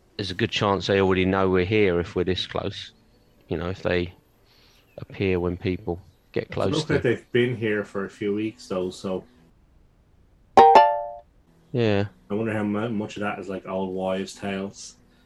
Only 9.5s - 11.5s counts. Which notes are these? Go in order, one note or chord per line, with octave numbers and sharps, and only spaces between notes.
A#4 G5
D5 F5 A5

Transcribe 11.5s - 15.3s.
Yeah, I wonder how much of that is like old wives' tales.